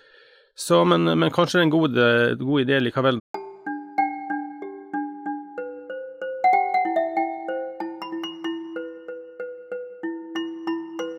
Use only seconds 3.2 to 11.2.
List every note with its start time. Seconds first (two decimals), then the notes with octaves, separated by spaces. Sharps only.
3.34 G4 A5
3.66 D4
3.98 D4 G5
4.30 D4
4.62 G4
4.94 D4
5.26 D4
5.58 B4
5.90 C5
6.22 C5
6.44 F#5
6.53 G4 G5
6.74 F#5
6.85 E4
6.96 E5
7.17 E4 G5
7.48 C5
7.80 E4 A5
8.02 B5
8.12 E4
8.24 C6
8.44 E4 C6
8.76 B4
9.08 B4
9.40 B4
9.72 B4
10.03 E4
10.35 E4 C6
10.67 E4 B5
10.99 B4 C6